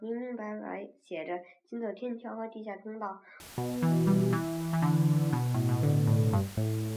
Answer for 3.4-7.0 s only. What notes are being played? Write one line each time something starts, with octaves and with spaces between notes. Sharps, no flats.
B2
E3
G3
E3
E3
D3
B2
A2
B2
D3
A2
G2
A2